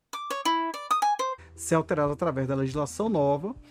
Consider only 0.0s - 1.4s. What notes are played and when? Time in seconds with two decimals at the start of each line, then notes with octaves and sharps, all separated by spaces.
0.13 D6
0.30 C#5
0.45 E4
0.74 D5
0.91 D#6
1.02 G#5
1.19 C5